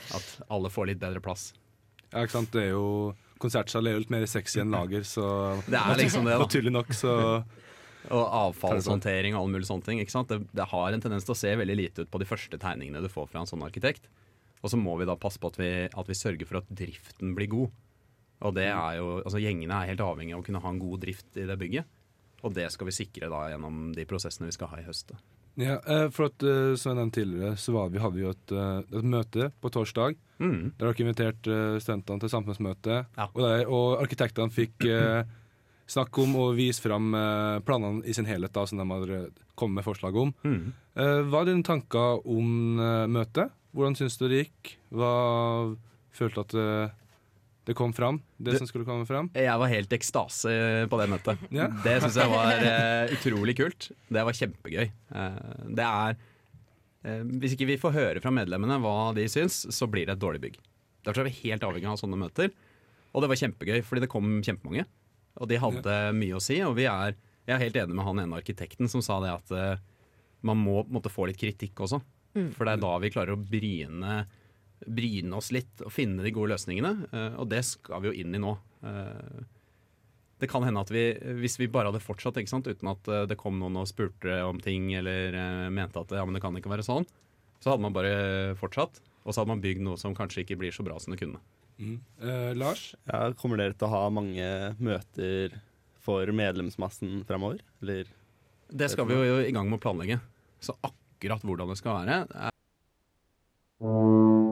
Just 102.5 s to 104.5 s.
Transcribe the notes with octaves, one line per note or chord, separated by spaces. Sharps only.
A2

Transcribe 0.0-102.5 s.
at alle får litt bedre plass. Ja, ikke sant. Det er jo Konsertsal er jo litt mer sexy enn lager, så Det er liksom det, da. Naturlig nok, så Og avfallshåndtering og alle mulige sånne ting. Ikke? Det, det har en tendens til å se veldig lite ut på de første tegningene du får fra en sånn arkitekt. Og så må vi da passe på at vi, at vi sørger for at driften blir god. Og det er jo, altså Gjengene er helt avhengig av å kunne ha en god drift i det bygget. Og det skal vi sikre da gjennom de prosessene vi skal ha i høst. Ja, eh, for at, eh, som jeg nevnte tidligere, så var, vi hadde vi jo et, eh, et møte på torsdag. Mm. Der dere inviterte studentene til samfunnsmøte. Ja. Og, der, og arkitektene fikk eh, snakke om og vise fram eh, planene i sin helhet, da, som de eh, kommet med forslag om. Mm. Eh, hva er dine tanker om møtet? Hvordan syns du det gikk? Hva følte du at det kom fram? Det, du, som skulle komme fram? Jeg var helt i ekstase på det møtet. Ja. Det syns jeg var uh, utrolig kult. Det var kjempegøy. Uh, det er uh, Hvis ikke vi får høre fra medlemmene hva de syns, så blir det et dårlig bygg. Derfor er vi helt avhengig av sånne møter. Og det var kjempegøy, fordi det kom kjempemange. Og de hadde mye å si. Og vi er, jeg er helt enig med han ene arkitekten som sa det at man må måtte få litt kritikk også. For det er da vi klarer å bryne, bryne oss litt og finne de gode løsningene. eh, og det skal vi jo inn i nå. Eh, det kan hende at vi, hvis vi bare hadde fortsatt ikke sant, uten at eh, det kom noen og spurte om ting eller mente at ja, men det kan ikke være sånn, så hadde man bare fortsatt. Og så hadde man bygd noe som kanskje ikke blir så bra som det kunne. Eh, Lars? Ja, kommer dere til å ha mange møter for medlemsmassen fremover? Eller Det skal vi jo i gang med å planlegge. Så akkurat hvordan det skal være,